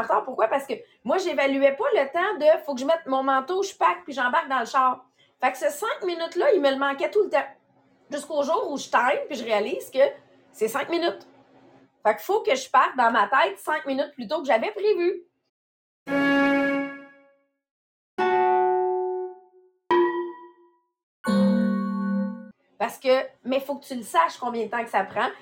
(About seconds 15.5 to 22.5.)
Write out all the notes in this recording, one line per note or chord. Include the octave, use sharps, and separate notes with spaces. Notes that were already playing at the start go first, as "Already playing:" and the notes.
C#4 C#5
F#4 A5
F4
G3 A#3 C5 A5 C#6 F#6